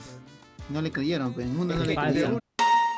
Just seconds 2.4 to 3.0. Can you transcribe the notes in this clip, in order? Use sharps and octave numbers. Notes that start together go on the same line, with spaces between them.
A#5